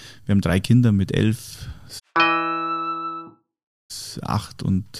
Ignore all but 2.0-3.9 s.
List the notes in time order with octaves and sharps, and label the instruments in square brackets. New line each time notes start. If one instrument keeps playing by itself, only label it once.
[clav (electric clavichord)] E3 D#5 [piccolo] E6